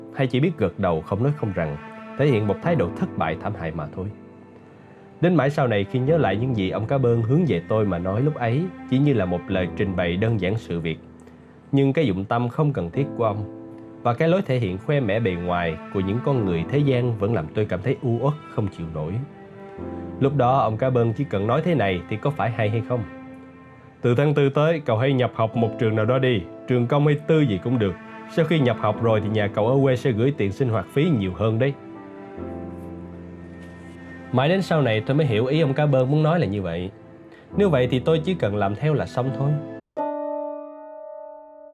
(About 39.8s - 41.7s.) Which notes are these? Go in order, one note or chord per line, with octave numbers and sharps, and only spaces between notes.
D4 D#5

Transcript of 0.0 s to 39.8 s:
hay chỉ biết gật đầu không nói không rằng, thể hiện một thái độ thất bại, thảm hại mà thôi. Đến mãi sau này khi nhớ lại những gì ông cá bơn hướng về tôi mà nói lúc ấy, chỉ như là một lời trình bày đơn giản sự việc. Nhưng cái dụng tâm không cần thiết của ông và cái lối thể hiện khoe mẽ bề ngoài của những con người thế gian vẫn làm tôi cảm thấy u uất, không chịu nổi. Lúc đó, ông cá bơn chỉ cần nói thế này thì có phải hay hay không? Từ tháng tư tới, cậu hãy nhập học một trường nào đó đi Trường công hay tư gì cũng được Sau khi nhập học rồi thì nhà cậu ở quê sẽ gửi tiền sinh hoạt phí nhiều hơn đấy Mãi đến sau này tôi mới hiểu ý ông cá bơn muốn nói là như vậy. Nếu vậy thì tôi chỉ cần làm theo là xong thôi.